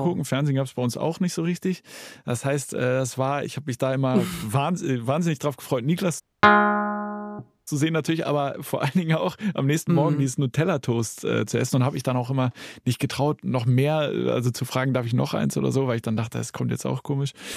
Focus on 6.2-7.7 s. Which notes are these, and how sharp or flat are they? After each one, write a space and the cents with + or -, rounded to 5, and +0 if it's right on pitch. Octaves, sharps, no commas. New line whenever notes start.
G#3 +0 F4 +0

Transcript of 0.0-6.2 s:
gucken. Fernsehen gab's bei uns auch nicht so richtig. Das heißt, äh, das war, ich habe mich da immer wahnsinnig, wahnsinnig drauf gefreut, Niklas